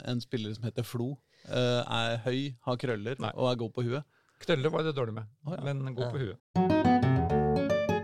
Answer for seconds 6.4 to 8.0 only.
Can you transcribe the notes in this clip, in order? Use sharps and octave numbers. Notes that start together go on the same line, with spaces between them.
F#3
D#4
B3
C3
E2
D2
C#4
D5
G#4